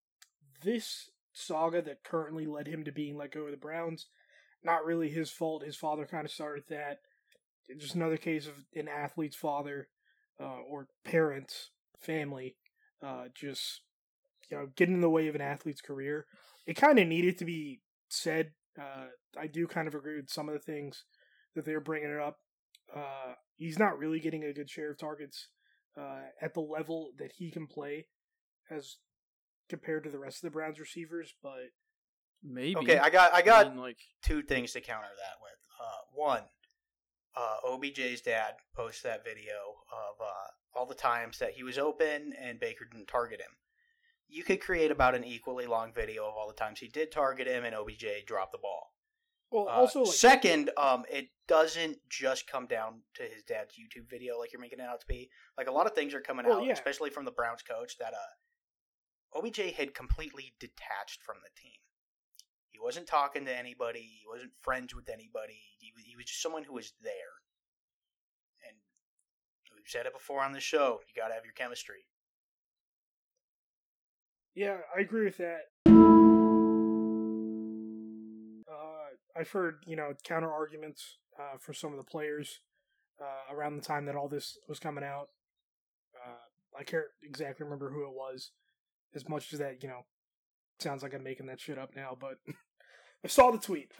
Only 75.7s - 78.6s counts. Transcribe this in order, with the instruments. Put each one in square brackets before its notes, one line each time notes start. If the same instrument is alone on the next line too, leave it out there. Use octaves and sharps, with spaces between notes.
[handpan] A3 E4